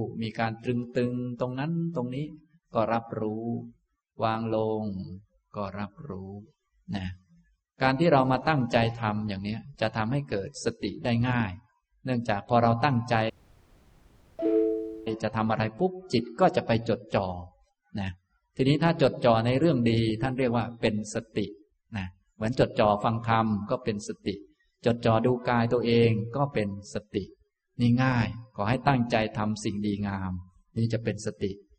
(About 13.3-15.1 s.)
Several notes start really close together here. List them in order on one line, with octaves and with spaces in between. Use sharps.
E5 E4 A4